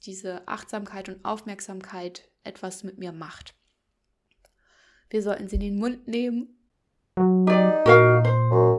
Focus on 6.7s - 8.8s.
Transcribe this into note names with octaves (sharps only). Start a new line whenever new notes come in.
F#3
D#4 G4 D5
A#2 F#4 A#4 F5
C5
F#2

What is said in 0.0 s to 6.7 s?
diese Achtsamkeit und Aufmerksamkeit etwas mit mir macht. Wir sollten sie in den Mund nehmen,